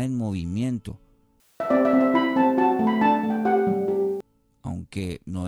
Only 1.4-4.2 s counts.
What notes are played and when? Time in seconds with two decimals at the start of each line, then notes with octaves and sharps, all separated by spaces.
1.60 E5
1.70 C4 D5
1.85 E5
1.93 C4
2.01 E5
2.14 E4 B5
2.36 C4 A5
2.58 F#4 A5
2.79 A3
2.87 B5
3.01 D4 A5
3.23 A3
3.30 G5
3.45 G4 F#5
3.67 G3
3.88 G4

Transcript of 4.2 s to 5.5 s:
aunque no